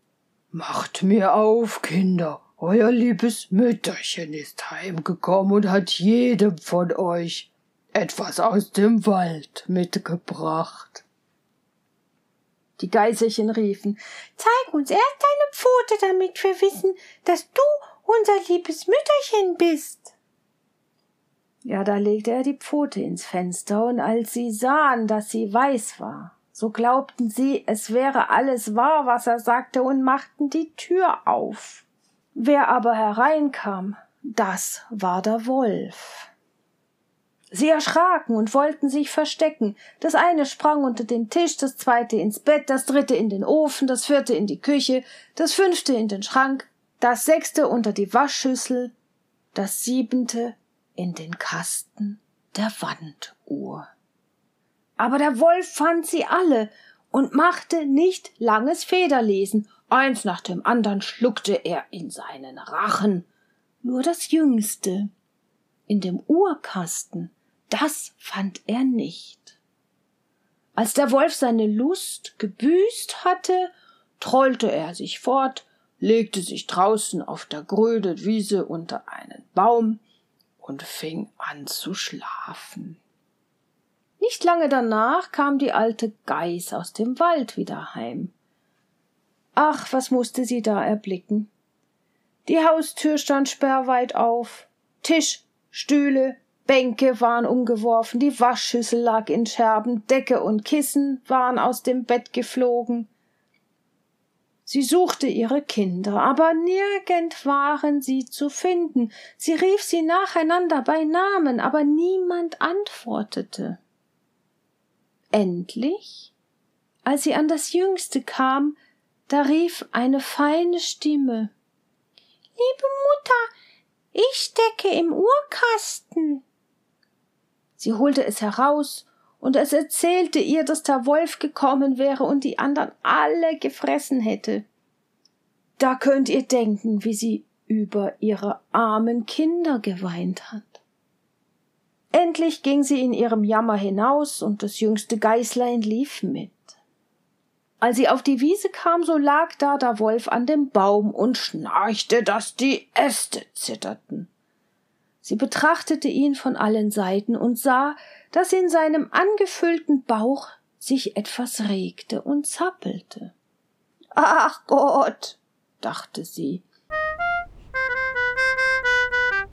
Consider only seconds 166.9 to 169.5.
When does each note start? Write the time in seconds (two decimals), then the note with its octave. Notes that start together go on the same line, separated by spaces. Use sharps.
166.92 D#5
167.19 F5
167.75 C5
167.89 B4
167.95 C5
168.15 B4
168.36 C5
168.57 C5
168.84 B4
169.12 B4
169.31 G4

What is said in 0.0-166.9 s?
Macht mir auf, Kinder, euer liebes Mütterchen ist heimgekommen und hat jedem von euch etwas aus dem Wald mitgebracht. Die Geiserchen riefen, zeig uns erst deine Pfote, damit wir wissen, dass du unser liebes Mütterchen bist. Ja, da legte er die Pfote ins Fenster, und als sie sahen, dass sie weiß war, so glaubten sie, es wäre alles wahr, was er sagte, und machten die Tür auf. Wer aber hereinkam, das war der Wolf. Sie erschraken und wollten sich verstecken. Das eine sprang unter den Tisch, das zweite ins Bett, das dritte in den Ofen, das vierte in die Küche, das fünfte in den Schrank, das sechste unter die Waschschüssel, das siebente in den Kasten der Wanduhr. Aber der Wolf fand sie alle und machte nicht langes Federlesen. Eins nach dem andern schluckte er in seinen Rachen. Nur das jüngste in dem Uhrkasten das fand er nicht. Als der Wolf seine Lust gebüßt hatte, trollte er sich fort, legte sich draußen auf der grünen Wiese unter einen Baum und fing an zu schlafen. Nicht lange danach kam die alte Geiß aus dem Wald wieder heim. Ach, was musste sie da erblicken? Die Haustür stand sperrweit auf, Tisch, Stühle, Bänke waren umgeworfen, die Waschschüssel lag in Scherben, Decke und Kissen waren aus dem Bett geflogen. Sie suchte ihre Kinder, aber nirgend waren sie zu finden. Sie rief sie nacheinander bei Namen, aber niemand antwortete. Endlich, als sie an das Jüngste kam, da rief eine feine Stimme Liebe Mutter, ich stecke im Uhrkasten. Sie holte es heraus, und es erzählte ihr, dass der Wolf gekommen wäre und die anderen alle gefressen hätte. Da könnt ihr denken, wie sie über ihre armen Kinder geweint hat. Endlich ging sie in ihrem Jammer hinaus, und das jüngste Geißlein lief mit. Als sie auf die Wiese kam, so lag da der Wolf an dem Baum und schnarchte, dass die Äste zitterten. Sie betrachtete ihn von allen Seiten und sah, dass in seinem angefüllten Bauch sich etwas regte und zappelte. Ach Gott, dachte sie,